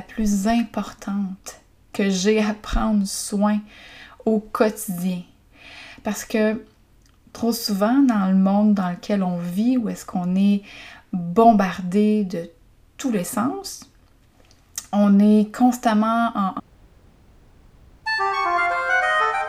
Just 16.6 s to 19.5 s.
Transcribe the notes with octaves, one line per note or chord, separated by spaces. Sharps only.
A5
G4
C#6
F4
F5
C5
F#5
D#5
A4
G5